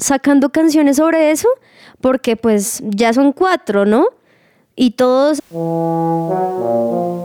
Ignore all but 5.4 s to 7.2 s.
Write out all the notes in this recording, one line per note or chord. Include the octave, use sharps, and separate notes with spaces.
E3
F#3
A#2
F3